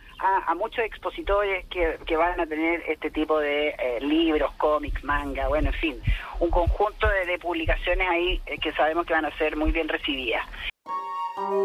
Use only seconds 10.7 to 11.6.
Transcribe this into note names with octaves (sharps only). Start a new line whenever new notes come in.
C#5 A#5 C#6
G3
D#5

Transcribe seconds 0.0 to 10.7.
a, muchos expositores que, que van a tener este tipo de eh, libros, cómics, manga, bueno, en fin, un conjunto de, de publicaciones ahí eh, que sabemos que van a ser muy bien recibidas.